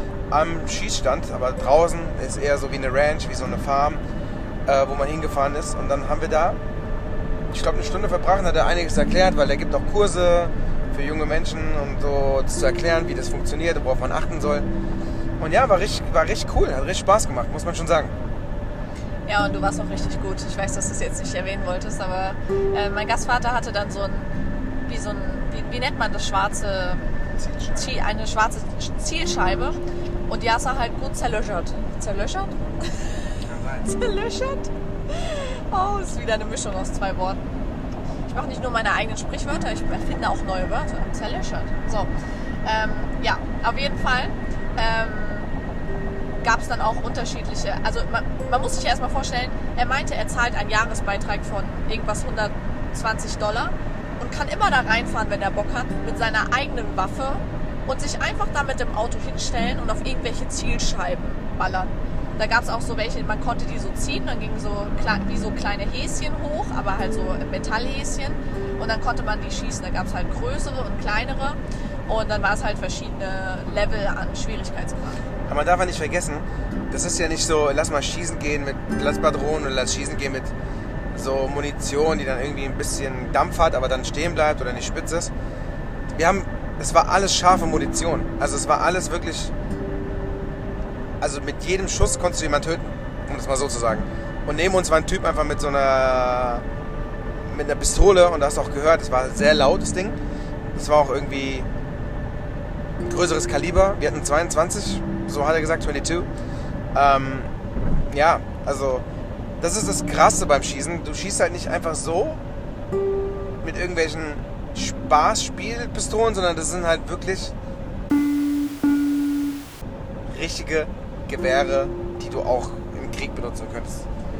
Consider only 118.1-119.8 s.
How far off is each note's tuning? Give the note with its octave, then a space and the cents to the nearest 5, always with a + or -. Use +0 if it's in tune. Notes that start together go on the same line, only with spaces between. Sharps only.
D4 -30
D4 -40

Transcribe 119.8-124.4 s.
richtige Gewehre, die du auch im Krieg benutzen könntest.